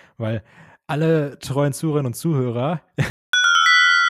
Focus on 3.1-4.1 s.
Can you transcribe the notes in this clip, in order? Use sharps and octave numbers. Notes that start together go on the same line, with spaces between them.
F#6
F6
E6
B6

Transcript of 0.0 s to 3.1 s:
weil alle treuen Zuhörerinnen und Zuhörer,